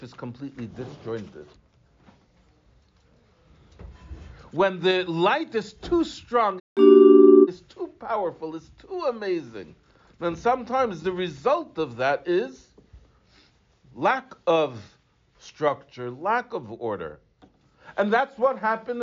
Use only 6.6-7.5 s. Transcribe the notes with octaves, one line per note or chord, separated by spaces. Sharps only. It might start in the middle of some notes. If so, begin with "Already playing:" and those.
A#3 D4 F#4 G4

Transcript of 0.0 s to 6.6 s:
is completely disjointed. When the light is too strong,